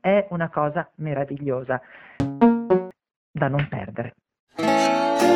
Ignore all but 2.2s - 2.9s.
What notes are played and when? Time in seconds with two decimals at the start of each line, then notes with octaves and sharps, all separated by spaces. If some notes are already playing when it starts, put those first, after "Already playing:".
Already playing: C#3
2.41 A#3
2.70 F#3